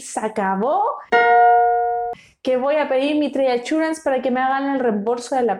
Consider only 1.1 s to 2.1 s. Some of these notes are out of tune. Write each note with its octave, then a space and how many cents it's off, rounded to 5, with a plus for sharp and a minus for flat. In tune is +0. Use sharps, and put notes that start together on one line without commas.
A#4 +10 F5 +45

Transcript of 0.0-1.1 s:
se acabó,